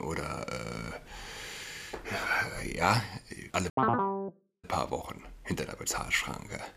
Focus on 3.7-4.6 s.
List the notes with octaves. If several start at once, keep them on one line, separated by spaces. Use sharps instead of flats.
C3
A3
A#2
B3
G3